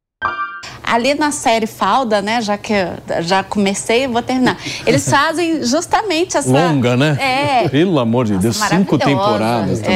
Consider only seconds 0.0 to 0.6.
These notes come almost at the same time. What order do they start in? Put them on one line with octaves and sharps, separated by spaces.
G6 D6 F6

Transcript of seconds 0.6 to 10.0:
ali na série Falda, né, já que já comecei, vou terminar. Eles fazem justamente essa longa, né? É. Pelo amor de Deus, cinco temporadas também.